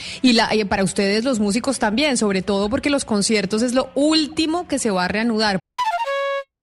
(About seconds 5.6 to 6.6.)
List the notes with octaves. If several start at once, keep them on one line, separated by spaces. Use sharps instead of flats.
B5
A5
F5
A#5
C#5